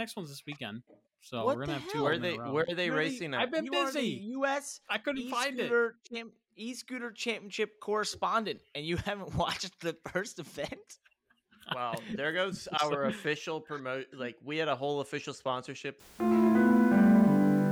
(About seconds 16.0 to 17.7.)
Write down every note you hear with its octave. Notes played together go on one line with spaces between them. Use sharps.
A3 F4
E4
F4
B3
G3 A3
D3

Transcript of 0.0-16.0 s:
next one's this weekend, so What we're gonna have hell? two. Where are they where are they You're the- racing at? I've been you are the busy. U.S. I couldn't find it. champ- eSkootr championship correspondent, and you haven't watched the first event. Well, there goes our official promote. Like we had a whole official sponsorship